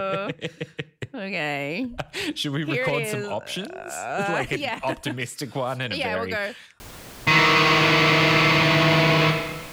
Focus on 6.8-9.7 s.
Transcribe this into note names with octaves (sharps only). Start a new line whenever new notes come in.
D#3 E3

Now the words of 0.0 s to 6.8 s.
Oh, okay. Should we Here record some options? Uh, like an yeah. optimistic one and a yeah, very we'll go.